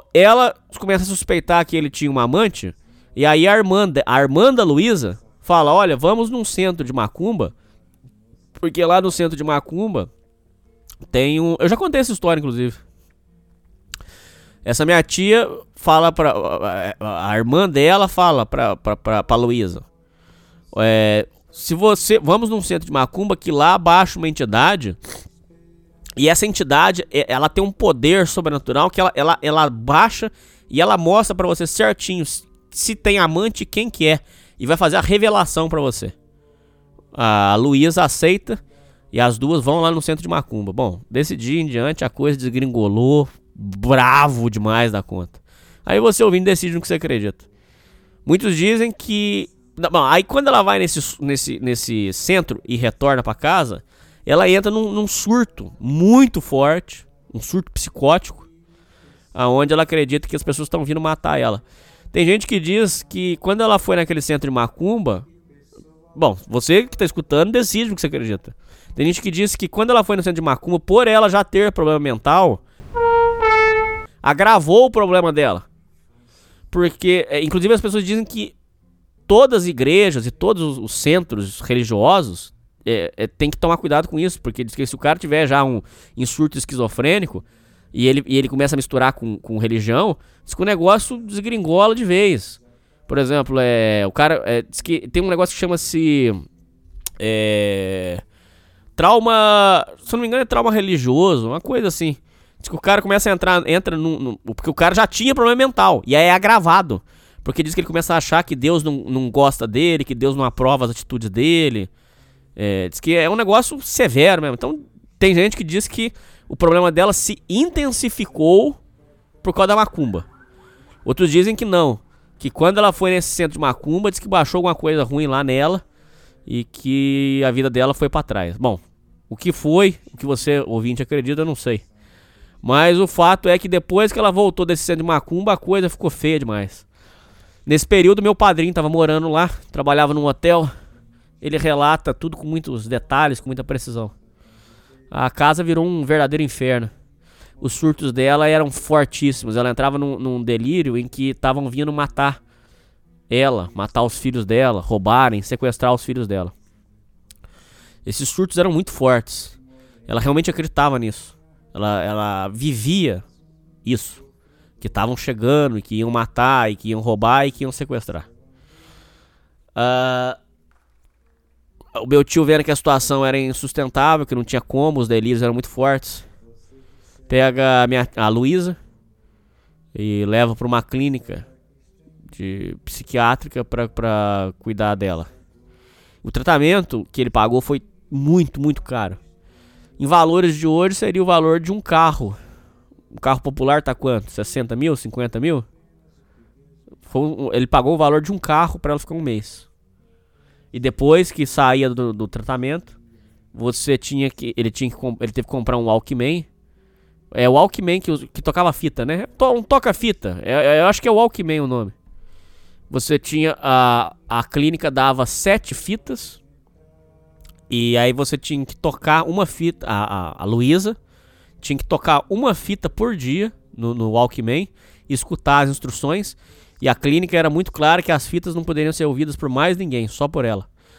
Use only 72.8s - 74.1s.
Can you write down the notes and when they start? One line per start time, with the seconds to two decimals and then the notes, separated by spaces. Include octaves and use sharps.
72.96 A#4
73.41 A4